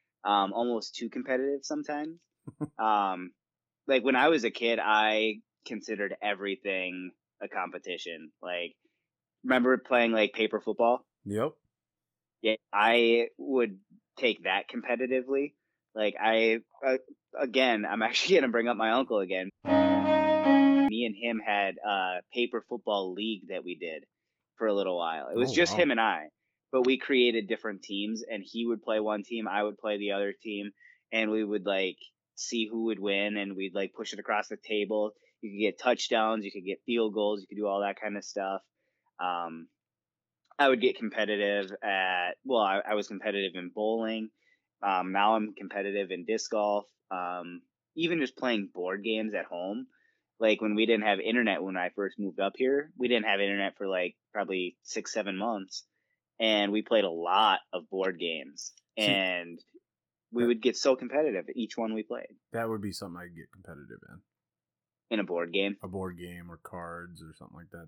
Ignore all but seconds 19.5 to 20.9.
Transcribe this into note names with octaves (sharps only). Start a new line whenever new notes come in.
G2 C#4 D#4
D#4
C#4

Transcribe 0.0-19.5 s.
Um, almost too competitive sometimes. um, like when I was a kid, I considered everything a competition. Like, remember playing like paper football? Yep. Yeah, I would take that competitively. Like I, uh, again, I'm actually gonna bring up my uncle again.